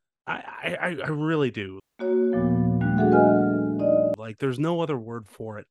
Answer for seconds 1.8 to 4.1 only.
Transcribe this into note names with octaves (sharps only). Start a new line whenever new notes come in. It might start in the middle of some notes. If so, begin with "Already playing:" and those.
A#3 F#4 C#5
D#2 A#2 F3 B3
G3 A3 D4 F#6
D4 F#4 G#4 A4 E5 F#5
B4 D#5 G#5 F6
D#4 D5 D#5